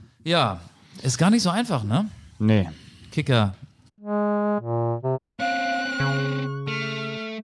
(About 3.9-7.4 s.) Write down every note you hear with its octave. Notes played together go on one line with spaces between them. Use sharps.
G#3
A#2
C3
C4 C#4 F5 F#6
C#3 C#6
A3 F6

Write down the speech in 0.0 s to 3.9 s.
Ja, ist gar nicht so einfach, ne? Nee. Kicker,